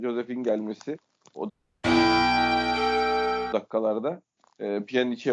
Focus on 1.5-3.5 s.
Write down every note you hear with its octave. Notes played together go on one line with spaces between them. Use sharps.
B1 E4 G5
A4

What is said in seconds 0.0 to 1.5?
Joseph'in gelmesi o